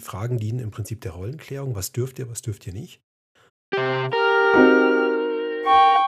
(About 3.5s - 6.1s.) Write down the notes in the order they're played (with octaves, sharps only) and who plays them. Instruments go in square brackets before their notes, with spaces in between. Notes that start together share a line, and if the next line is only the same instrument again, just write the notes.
[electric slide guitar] C3 G4
[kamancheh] G4 F6 [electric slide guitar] A#4
[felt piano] C4 D#4 F#4
[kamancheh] G5 C#6